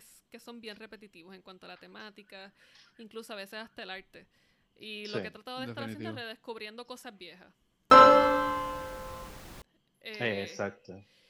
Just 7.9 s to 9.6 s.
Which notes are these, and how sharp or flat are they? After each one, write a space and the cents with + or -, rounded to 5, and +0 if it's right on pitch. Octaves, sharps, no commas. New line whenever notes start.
D4 -30 C5 -10 E6 +0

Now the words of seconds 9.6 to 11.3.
Eh, exacto.